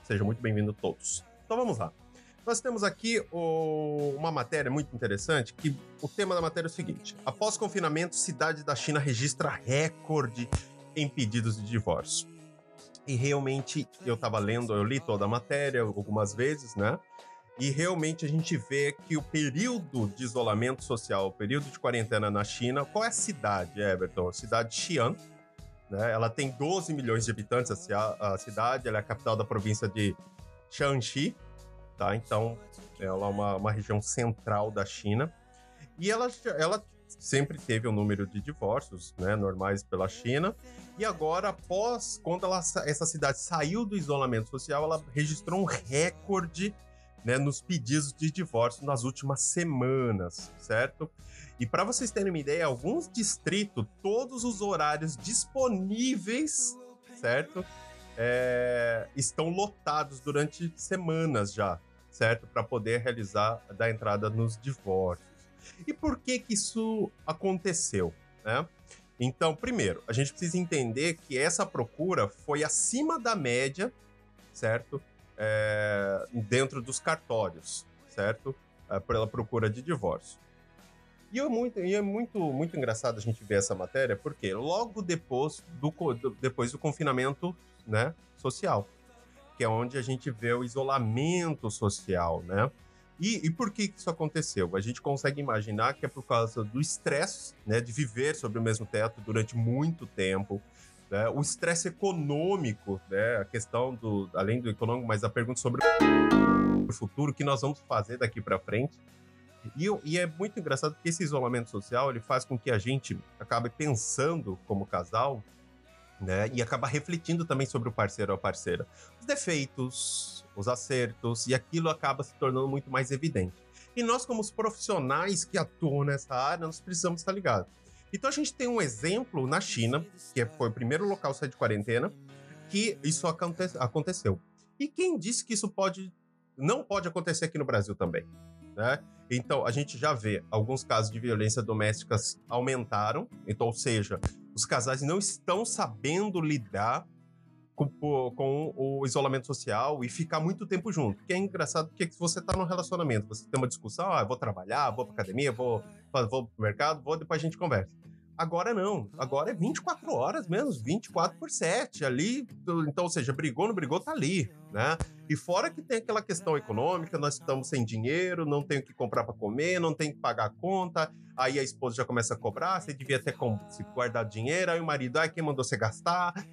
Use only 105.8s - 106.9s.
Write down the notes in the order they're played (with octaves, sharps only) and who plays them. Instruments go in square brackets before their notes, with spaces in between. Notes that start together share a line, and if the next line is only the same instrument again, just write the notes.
[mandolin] A#4 E5 G#5
[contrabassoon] D2 [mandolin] D#4 E4 G#4
[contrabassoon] G#1 [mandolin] A#3
[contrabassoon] G1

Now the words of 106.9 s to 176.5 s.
o futuro, o que nós vamos fazer daqui para frente. E, e, é muito engraçado que esse isolamento social ele faz com que a gente acabe pensando como casal né? E acaba refletindo também sobre o parceiro ou a parceira. Os defeitos, os acertos, e aquilo acaba se tornando muito mais evidente. E nós, como os profissionais que atuam nessa área, nós precisamos estar ligados. Então a gente tem um exemplo na China, que foi o primeiro local a sair de quarentena, que isso aconte aconteceu. E quem disse que isso pode não pode acontecer aqui no Brasil também? Né? Então, a gente já vê alguns casos de violência doméstica aumentaram, então, ou seja, os casais não estão sabendo lidar com, com, o isolamento social e ficar muito tempo junto. Que é engraçado porque se você está num relacionamento, você tem uma discussão, ah, vou trabalhar, vou para academia, vou, vou pro mercado, vou, depois a gente conversa. Agora não. Agora é 24 horas mesmo, 24 por 7 ali. Então, ou seja, brigou, não brigou, tá ali, né? E fora que tem aquela questão econômica, nós estamos sem dinheiro, não tenho o que comprar para comer, não tem que pagar a conta. Aí a esposa já começa a cobrar, você devia ter se guardar dinheiro, aí o marido, ah, quem mandou você gastar?